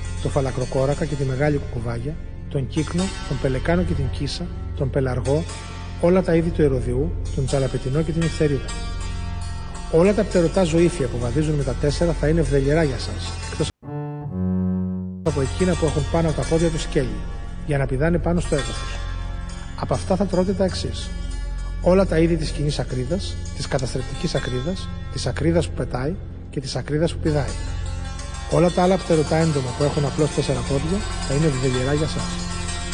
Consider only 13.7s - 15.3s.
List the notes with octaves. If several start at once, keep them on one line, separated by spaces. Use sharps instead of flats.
D3
F#2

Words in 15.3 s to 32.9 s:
από εκείνα που έχουν πάνω από τα πόδια του σκέλη, για να πηδάνε πάνω στο έδαφος. Από αυτά θα τρώτε τα εξής. Όλα τα είδη της κοινής ακρίδας, της καταστρεπτικής ακρίδας, της ακρίδας που πετάει και της ακρίδας που πηδάει. Όλα τα άλλα πτερωτά έντομα που έχουν απλώς τέσσερα πόδια θα είναι βιδελιερά για εσά.